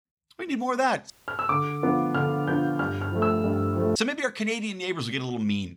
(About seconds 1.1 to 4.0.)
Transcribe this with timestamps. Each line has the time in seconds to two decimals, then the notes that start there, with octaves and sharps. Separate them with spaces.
1.28 F6
1.39 E6
1.49 D3 D6
1.83 F3 B3 D4 F4
2.15 D3 F6
2.47 F3 B3 D4 F4 G6
2.79 G2 F6
3.01 F6
3.12 F3 A3
3.22 E6
3.44 G2
3.76 F3 A3